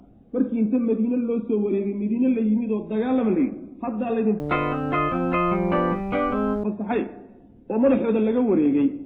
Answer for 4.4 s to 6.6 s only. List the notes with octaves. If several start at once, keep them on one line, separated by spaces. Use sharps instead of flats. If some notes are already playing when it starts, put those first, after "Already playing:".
Already playing: D3
B3 F4 C5 D#5
C4
F4 C5 D#5
F3 C4
F4 C5 D#5
G3
B3 D4 G4 D5
G3
B3 D4 G4 D5
G#3 C4